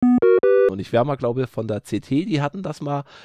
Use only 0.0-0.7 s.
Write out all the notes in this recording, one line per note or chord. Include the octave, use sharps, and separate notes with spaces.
B3
F#4 A#4
G4 B4